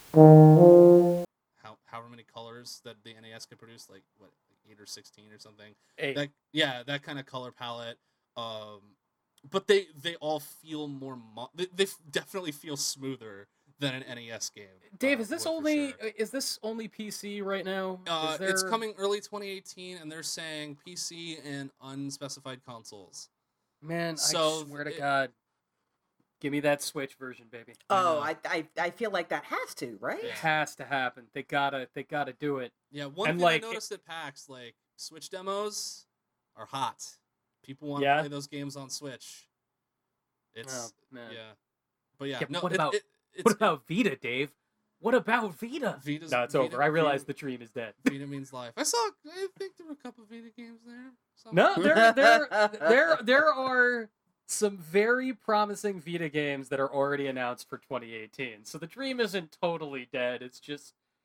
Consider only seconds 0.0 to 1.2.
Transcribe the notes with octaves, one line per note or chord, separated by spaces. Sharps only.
D#3
F3